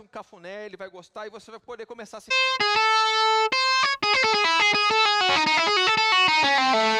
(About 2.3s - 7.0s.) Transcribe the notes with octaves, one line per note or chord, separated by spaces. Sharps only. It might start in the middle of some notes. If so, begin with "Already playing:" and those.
Already playing: C5
G#4
A4
C5
C#5
G#4
C5
A4
G#4
E4
G#4
G#4
A4
G#4
F#4
C#4
D#4
D#4
E4
G#4
F#4
A4
A4
F#4
D#4
C#4
C4
A3